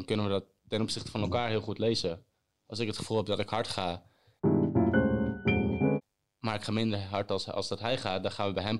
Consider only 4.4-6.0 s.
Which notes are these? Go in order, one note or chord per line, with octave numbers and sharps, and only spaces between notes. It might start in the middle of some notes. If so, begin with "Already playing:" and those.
G2 B2 D#3 G#3 D4 E4
D#1 A1 F#2 A#2 E4 F4
D#1 C#2 A2 C#4 C5 F#6
D#1 F2 G#2 D7 G7
D3 G#3 C4 C#4 B4